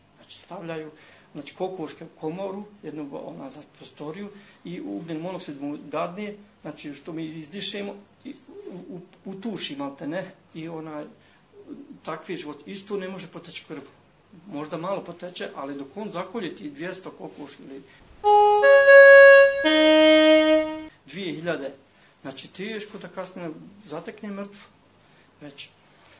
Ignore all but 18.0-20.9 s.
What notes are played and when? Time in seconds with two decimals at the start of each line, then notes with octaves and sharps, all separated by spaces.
18.25 G#4
18.63 C#5
18.87 C#5
19.65 D#4